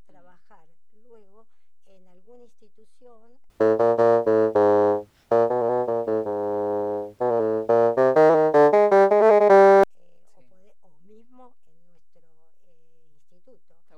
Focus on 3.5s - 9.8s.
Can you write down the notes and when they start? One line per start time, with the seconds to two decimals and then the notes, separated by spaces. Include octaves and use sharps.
3.60 A2
3.79 A#2
3.98 A#2
4.26 A2
4.55 G#2
5.31 A#2
5.50 B2
5.61 A#2
5.69 B2
5.87 A#2
6.07 A2
6.26 G#2
7.20 B2
7.30 A#2
7.40 A2
7.69 A#2
7.97 C3
8.16 D#3
8.30 E3
8.35 D#3
8.54 D3
8.73 G#3
8.91 G3
9.11 G#3
9.21 A3
9.30 G#3
9.40 G#3
9.49 G3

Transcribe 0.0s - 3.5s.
mm. trabajar luego en alguna institución